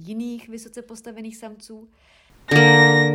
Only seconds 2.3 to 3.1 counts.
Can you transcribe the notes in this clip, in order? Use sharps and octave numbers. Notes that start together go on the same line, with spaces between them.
D3 A#3 A#6